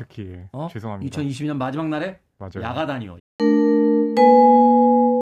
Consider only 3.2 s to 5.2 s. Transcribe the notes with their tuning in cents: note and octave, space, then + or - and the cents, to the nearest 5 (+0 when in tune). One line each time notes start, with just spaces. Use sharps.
A3 -5 D4 +0 A#4 +0
A#3 +35 B4 +20 G#5 +0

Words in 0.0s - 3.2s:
특히 어? 죄송합니다. 2022년 마지막 날에 맞아요. 야가다니요.